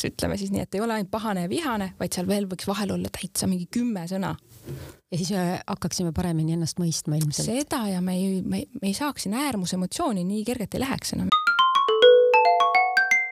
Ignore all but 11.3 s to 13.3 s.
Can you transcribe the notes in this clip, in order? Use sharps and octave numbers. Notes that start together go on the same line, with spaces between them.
D#6
F6
C6
C#6
A4
B4
A5
F5
C#6
F#5
G6
C7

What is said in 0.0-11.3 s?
sõnaks, ütleme siis nii, et ei ole ainult pahane ja vihane, vaid seal veel võiks vahel olla täitsa mingi kümme sõna. ja siis me hakkaksime paremini ennast mõistma ilmselt. seda ja me ei, me, me ei saaks siin äärmusemotsiooni nii kergelt ei läheks enam